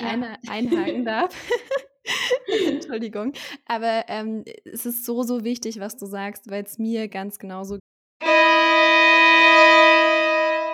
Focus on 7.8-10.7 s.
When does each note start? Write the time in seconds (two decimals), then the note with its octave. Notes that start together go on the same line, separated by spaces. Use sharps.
8.23 E4 D#5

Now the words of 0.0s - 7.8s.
eine einhaken darf. Entschuldigung. Aber ähm, es ist so, so wichtig, was du sagst, weil es mir ganz genauso